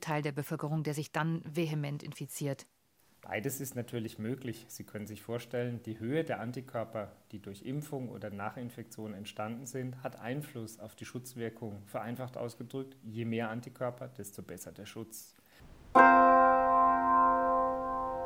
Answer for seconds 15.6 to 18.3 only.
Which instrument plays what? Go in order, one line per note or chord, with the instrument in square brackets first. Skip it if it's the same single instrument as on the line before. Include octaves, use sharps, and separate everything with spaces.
[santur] C4 F4 A#4 C5